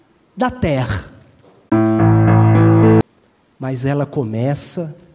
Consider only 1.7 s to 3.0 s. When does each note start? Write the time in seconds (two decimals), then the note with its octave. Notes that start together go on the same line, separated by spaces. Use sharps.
1.72 A2
1.99 A1
2.27 A1
2.55 E3
2.83 A3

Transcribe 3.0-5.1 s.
Mas ela começa